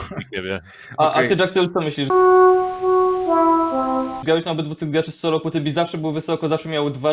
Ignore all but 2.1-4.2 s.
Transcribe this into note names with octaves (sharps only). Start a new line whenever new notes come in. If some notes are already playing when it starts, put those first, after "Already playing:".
Already playing: F#4
F#4
E4
C4